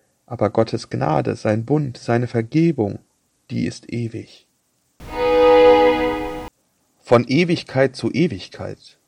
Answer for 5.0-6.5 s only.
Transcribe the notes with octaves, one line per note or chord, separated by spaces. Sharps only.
B3 D#4 G#4 B4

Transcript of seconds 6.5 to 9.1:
Von Ewigkeit zu Ewigkeit.